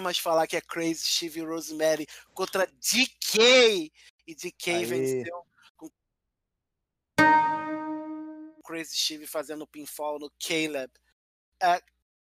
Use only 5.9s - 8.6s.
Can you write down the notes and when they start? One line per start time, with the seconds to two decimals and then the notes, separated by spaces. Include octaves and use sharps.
7.18 D#4